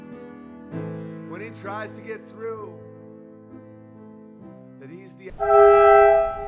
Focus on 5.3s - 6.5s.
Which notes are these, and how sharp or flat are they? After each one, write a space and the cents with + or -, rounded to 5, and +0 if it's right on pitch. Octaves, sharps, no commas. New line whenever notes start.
G#4 -35 E5 +0 G5 +0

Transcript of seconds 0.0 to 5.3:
when he tries to get through that he's the